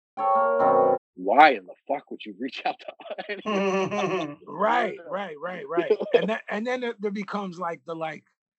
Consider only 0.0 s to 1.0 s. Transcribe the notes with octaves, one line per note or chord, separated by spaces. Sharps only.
A4 C#5 G5
A#3
F#2 B2 D#3 C4